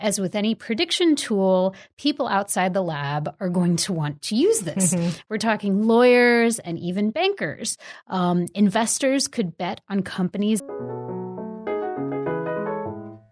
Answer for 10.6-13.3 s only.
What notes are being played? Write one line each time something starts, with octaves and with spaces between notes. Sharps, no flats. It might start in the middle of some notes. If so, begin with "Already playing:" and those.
Already playing: C#4
G#4 B4
B2
F#4 A4
F#3
A3
D#4 G#4
F#4
C#3 G#4
G#4
E3 G#4 B4
B4 D#5
G#3
A4 C#5
A2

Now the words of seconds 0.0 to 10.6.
as with any prediction tool, people outside the lab are going to want to use this. Mm-hmm. We're talking lawyers and even bankers. Um, investors could bet on companies